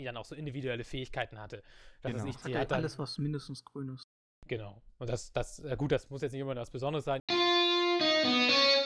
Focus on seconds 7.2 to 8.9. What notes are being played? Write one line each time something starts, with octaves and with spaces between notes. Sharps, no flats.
F4
D#4
B3
C#4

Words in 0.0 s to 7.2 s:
dann auch so individuelle Fähigkeiten hatte. Das genau. ist nicht, die hat alles, was mindestens grün ist. Genau. Und das, das, gut, das muss jetzt nicht immer was Besonderes sein.